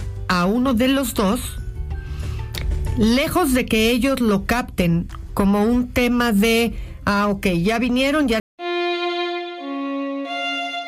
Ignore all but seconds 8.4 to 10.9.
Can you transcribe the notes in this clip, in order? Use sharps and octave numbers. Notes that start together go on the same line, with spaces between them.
F4
C#4
F5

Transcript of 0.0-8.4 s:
a uno de los dos, lejos de que ellos lo capten como un tema de Ah, ok, ya vinieron, ya